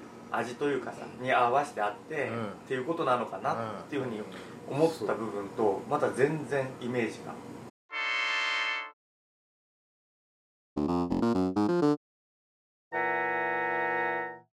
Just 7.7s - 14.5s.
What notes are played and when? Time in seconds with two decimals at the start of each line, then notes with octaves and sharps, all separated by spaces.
7.92 D4 D#4 F4 A4 C#5 C6
10.77 D2
10.88 F2
11.09 F1
11.22 A#2
11.35 F#2
11.56 G#2
11.68 F3
11.82 D3
12.94 A#2 E3 E5 F#5 G#5 A#5